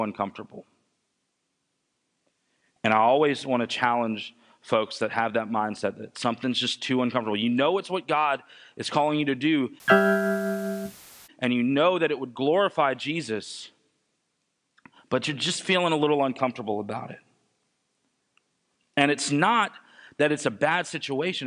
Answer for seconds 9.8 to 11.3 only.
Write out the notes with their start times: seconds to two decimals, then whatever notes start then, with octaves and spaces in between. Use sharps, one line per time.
9.88 G3 G4 E5 F6 G6 G#6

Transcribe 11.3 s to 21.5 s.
and you know that it would glorify Jesus, but you're just feeling a little uncomfortable about it. And it's not that it's a bad situation,